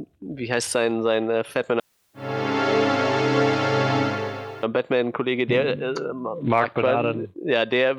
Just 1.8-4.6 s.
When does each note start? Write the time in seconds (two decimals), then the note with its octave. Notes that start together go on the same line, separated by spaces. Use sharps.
2.13 G#2 C3 C#4 A4 F5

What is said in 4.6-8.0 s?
und Batman-Kollege? Der mhm. äh, Mark Bernarden. Ja, der